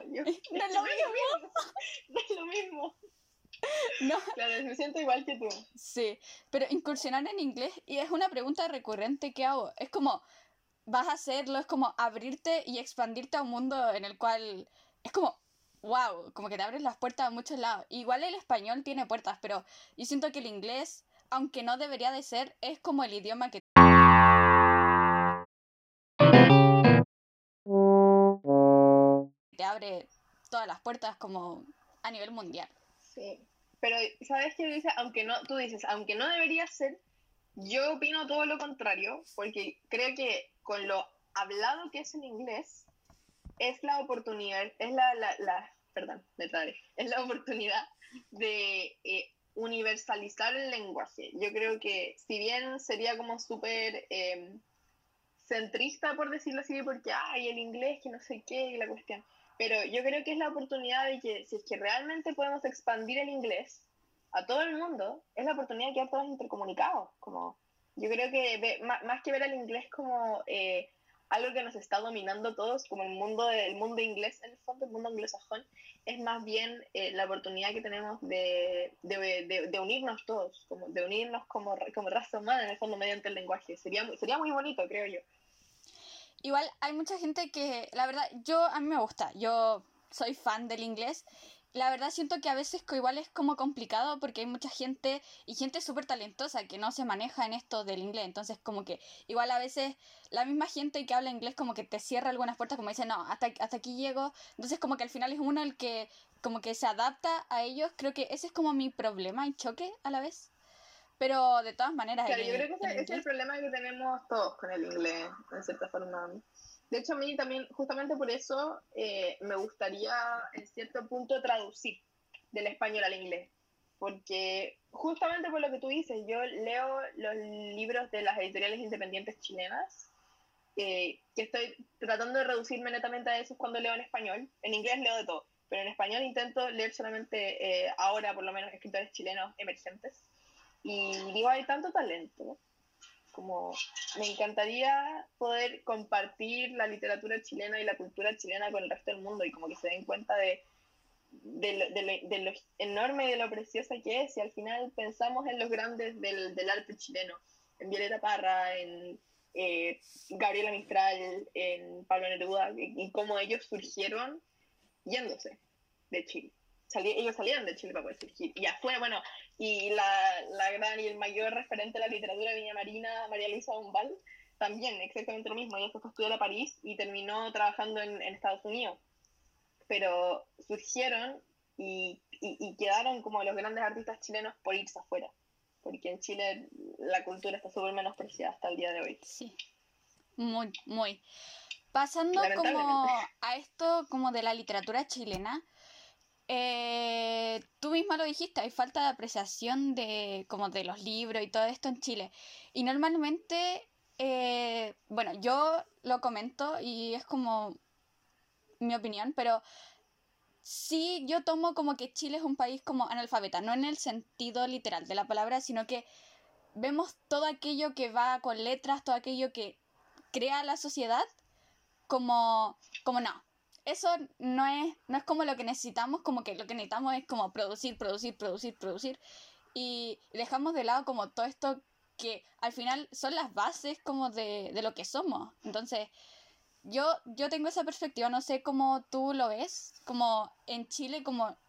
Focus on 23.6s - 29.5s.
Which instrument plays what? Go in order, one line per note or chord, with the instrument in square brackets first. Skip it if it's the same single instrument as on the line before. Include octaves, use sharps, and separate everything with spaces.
[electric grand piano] F2 C#6
[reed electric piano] C3 D5 [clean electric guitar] D#3 E3
[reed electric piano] C3 G#3 B3 [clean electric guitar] E3 C4 F4
[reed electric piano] C#3 [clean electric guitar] G4
[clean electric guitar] D2 A#3 [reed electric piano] A#2 E3 B3
[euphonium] G3
C#3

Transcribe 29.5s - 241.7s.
te abre todas las puertas como a nivel mundial. Sí, pero ¿sabes qué dice? Aunque no, tú dices, aunque no debería ser, yo opino todo lo contrario, porque creo que con lo hablado que es en inglés, es la oportunidad, es la, la, la perdón, me trae, es la oportunidad de eh, universalizar el lenguaje. Yo creo que si bien sería como súper eh, centrista, por decirlo así, porque hay el inglés, que no sé qué, y la cuestión, pero yo creo que es la oportunidad de que si es que realmente podemos expandir el inglés a todo el mundo, es la oportunidad de quedar todos intercomunicados. Como, yo creo que ve, más, que ver al inglés como eh, algo que nos está dominando todos, como el mundo, el mundo inglés, en el fondo, el mundo anglosajón, es más bien eh, la oportunidad que tenemos de, de, de, de, unirnos todos, como de unirnos como, como raza humana, en el fondo, mediante el lenguaje. Sería, sería muy bonito, creo yo. Igual hay mucha gente que, la verdad, yo a mí me gusta, yo soy fan del inglés. La verdad siento que a veces igual es como complicado porque hay mucha gente y gente súper talentosa que no se maneja en esto del inglés. Entonces como que igual a veces la misma gente que habla inglés como que te cierra algunas puertas como dice, no, hasta, hasta aquí llego. Entonces como que al final es uno el que como que se adapta a ellos. Creo que ese es como mi problema y choque a la vez. Pero de todas maneras... Claro, el, yo creo que ese, es el problema que tenemos todos con el inglés, en cierta forma. De hecho, a mí también, justamente por eso, eh, me gustaría en cierto punto traducir del español al inglés. Porque justamente por lo que tú dices, yo leo los libros de las editoriales independientes chilenas, eh, que estoy tratando de reducirme netamente a eso cuando leo en español. En inglés leo de todo, pero en español intento leer solamente eh, ahora, por lo menos, escritores chilenos emergentes. Y digo, hay tanto talento como me encantaría poder compartir la literatura chilena y la cultura chilena con el resto del mundo y como que se den cuenta de, lo, enorme y de lo preciosa que es y al final pensamos en los grandes del, del arte chileno, en Violeta Parra, en eh, Gabriela Mistral, en Pablo Neruda y, y cómo ellos surgieron yéndose de Chile salí, ellos salían de Chile para poder surgir. Y ya fue, bueno, y la, la, gran y el mayor referente de la literatura viña marina, María Luisa Bombal, también exactamente lo mismo. Ella fue a estudiar a París y terminó trabajando en, en Estados Unidos. Pero surgieron y, y, y, quedaron como los grandes artistas chilenos por irse afuera. Porque en Chile la cultura está súper menospreciada hasta el día de hoy. Sí, muy, muy. Pasando como a esto como de la literatura chilena, eh, tú misma lo dijiste, hay falta de apreciación de como de los libros y todo esto en Chile. Y normalmente, eh, bueno, yo lo comento y es como mi opinión, pero sí yo tomo como que Chile es un país como analfabeta, no en el sentido literal de la palabra, sino que vemos todo aquello que va con letras, todo aquello que crea la sociedad como, como no, eso no es, no es como lo que necesitamos, como que lo que necesitamos es como producir, producir, producir, producir. Y dejamos de lado como todo esto que al final son las bases como de, de lo que somos. Entonces, yo, yo tengo esa perspectiva, no sé cómo tú lo ves, como en Chile, como